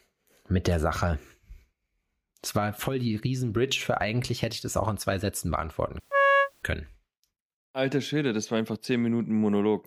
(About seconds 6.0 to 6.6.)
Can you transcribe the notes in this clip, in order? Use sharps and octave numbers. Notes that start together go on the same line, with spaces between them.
C#5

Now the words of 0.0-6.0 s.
mit der Sache. Es war voll die Riesenbridge für eigentlich hätte ich das auch in zwei Sätzen beantworten